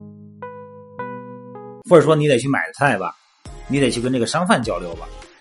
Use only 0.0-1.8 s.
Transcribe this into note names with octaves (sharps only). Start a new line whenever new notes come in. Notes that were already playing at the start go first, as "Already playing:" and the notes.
Already playing: G#2 D#3 G#3
B4
B2 G3 B3 B4
G#4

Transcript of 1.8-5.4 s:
或者说你得去买菜吧，你得去跟这个商贩交流吧。